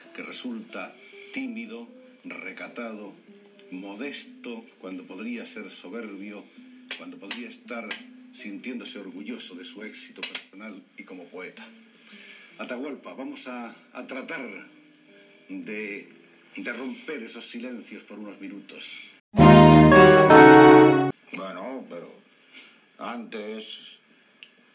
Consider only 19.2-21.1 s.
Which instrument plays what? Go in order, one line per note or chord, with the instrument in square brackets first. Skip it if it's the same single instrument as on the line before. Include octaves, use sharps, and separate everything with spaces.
[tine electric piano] D#2 [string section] G#3 D#4 F4
[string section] D#3 G3 F#4 [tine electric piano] C#5
[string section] C#3 F#4 [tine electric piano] D#4 A4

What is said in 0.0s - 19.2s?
que resulta tímido, recatado, modesto, cuando podría ser soberbio, cuando podría estar sintiéndose orgulloso de su éxito personal y como poeta. Atahualpa, vamos a, tratar de, de romper esos silencios por unos minutos.